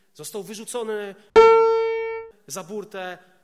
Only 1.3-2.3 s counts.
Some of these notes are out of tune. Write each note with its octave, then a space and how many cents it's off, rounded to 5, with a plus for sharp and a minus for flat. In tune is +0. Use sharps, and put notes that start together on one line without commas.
A4 +45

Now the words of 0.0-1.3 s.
Został wyrzucony